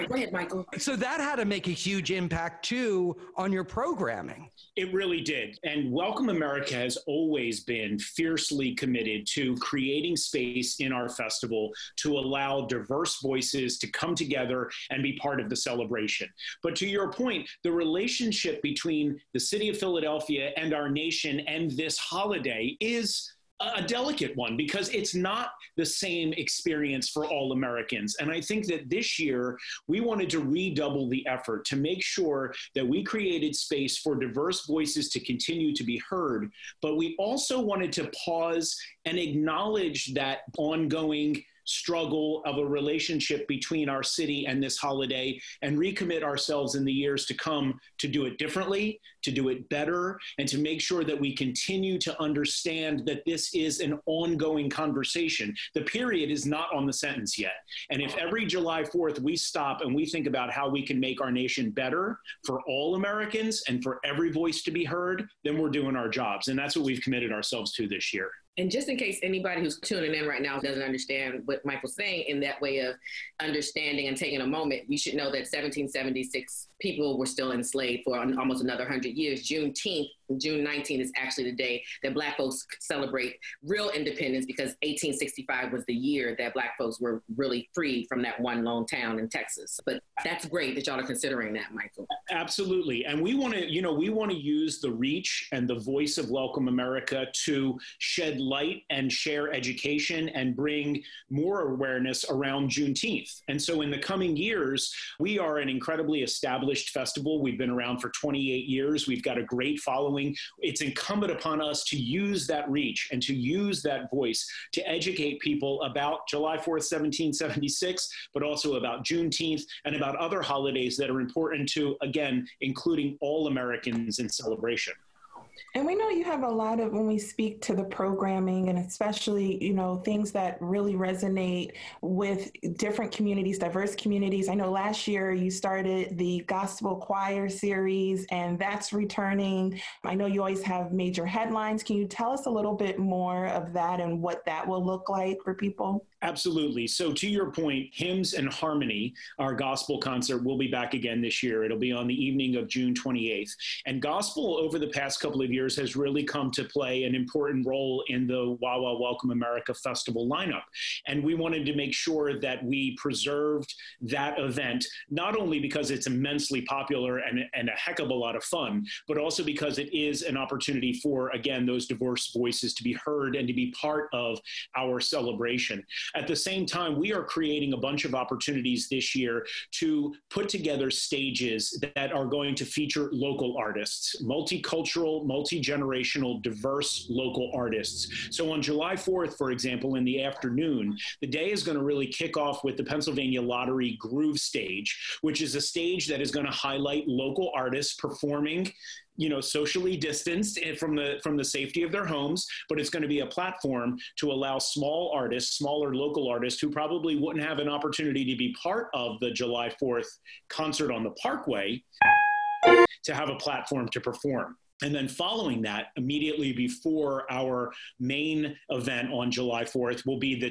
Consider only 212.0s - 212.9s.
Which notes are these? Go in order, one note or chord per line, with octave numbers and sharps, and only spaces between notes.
G#5
F4 A#4 F5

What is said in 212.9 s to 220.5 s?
to have a platform to perform. And then following that, immediately before our main event on July 4th, will be the